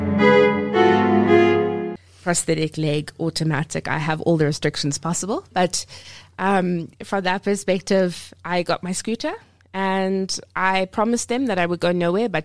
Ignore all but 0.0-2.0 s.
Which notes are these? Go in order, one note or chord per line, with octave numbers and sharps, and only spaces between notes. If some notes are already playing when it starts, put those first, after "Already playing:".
Already playing: F#2 D3 G#3
G#4 B4
G#2 F3 G#3 B3 F4 F#4 A4
F4 G#4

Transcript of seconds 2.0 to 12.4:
prosthetic leg, automatic. I have all the restrictions possible. But um, from that perspective, I got my scooter and I promised them that I would go nowhere but